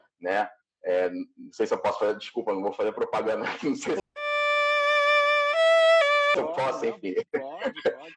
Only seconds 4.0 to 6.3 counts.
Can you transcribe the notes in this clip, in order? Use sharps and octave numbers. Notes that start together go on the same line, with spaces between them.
D5
E5
D5